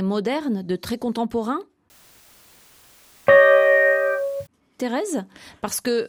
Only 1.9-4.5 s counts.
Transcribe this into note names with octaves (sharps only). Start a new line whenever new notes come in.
G4 C#5 D#5